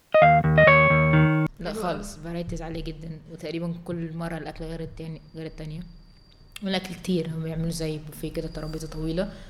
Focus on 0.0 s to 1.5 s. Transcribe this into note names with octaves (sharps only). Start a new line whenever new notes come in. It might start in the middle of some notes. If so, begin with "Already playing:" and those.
D#5
D#2 F5
D#2
D#5
D#2 C#5
D#2
D#3